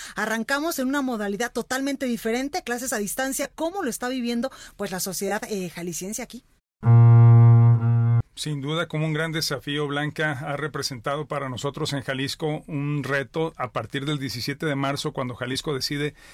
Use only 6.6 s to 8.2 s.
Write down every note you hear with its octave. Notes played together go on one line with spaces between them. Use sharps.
A#2
A#2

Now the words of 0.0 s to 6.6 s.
Arrancamos en una modalidad totalmente diferente clases a distancia. ¿Cómo lo está viviendo pues la sociedad eh, jalisciense aquí?